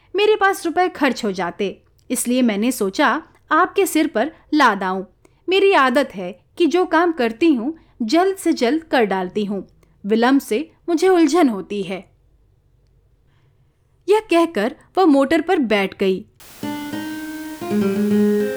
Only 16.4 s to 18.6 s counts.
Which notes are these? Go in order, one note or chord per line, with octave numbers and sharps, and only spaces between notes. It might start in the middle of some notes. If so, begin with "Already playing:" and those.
D4
D#4
F4
G#3
G3
G#3
G#3
C4